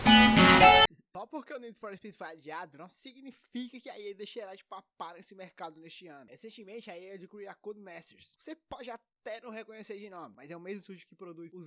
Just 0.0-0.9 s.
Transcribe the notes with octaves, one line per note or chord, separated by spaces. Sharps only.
A3 B3 G#5
F2 F#3
G#4 A4 C#5 F#5 G#5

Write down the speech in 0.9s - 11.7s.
Só porque o Need for Speed foi adiado, não significa que a EA deixará de papar nesse mercado neste ano. Recentemente, a EA adquiriu a Codemasters. Você pode até não reconhecer de nome, mas é o mesmo estúdio que produz os